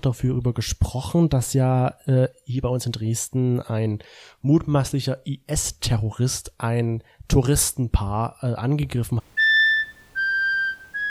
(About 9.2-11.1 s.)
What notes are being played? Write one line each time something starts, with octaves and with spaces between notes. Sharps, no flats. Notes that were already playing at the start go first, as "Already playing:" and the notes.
A6
G6
G#6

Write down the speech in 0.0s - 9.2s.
darüber gesprochen, dass ja äh, hier bei uns in Dresden ein mutmaßlicher IS-Terrorist ein Touristenpaar äh, angegriffen